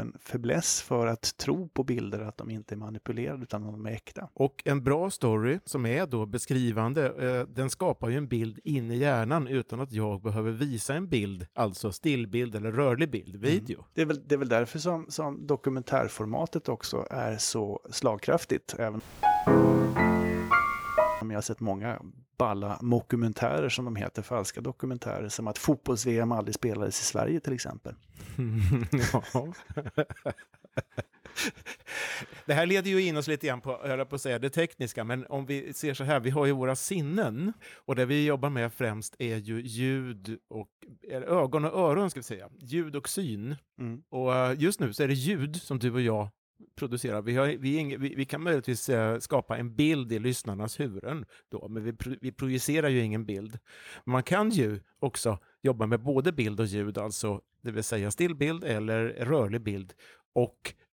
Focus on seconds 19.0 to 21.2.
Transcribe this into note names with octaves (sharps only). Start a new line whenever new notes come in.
F#5 G#5
G2 C3 E3 G#3 B3 C4
F2 A3 B6
C#6 D6 F6 C7
D#5 B5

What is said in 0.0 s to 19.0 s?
en fäbless för att tro på bilder att de inte är manipulerade utan att de är äkta. Och en bra story som är då beskrivande, eh, den skapar ju en bild in i hjärnan utan att jag behöver visa en bild, alltså stillbild eller rörlig bild, mm. video. Mm. Det, är väl, det är väl därför som, som dokumentärformatet också är så slagkraftigt, även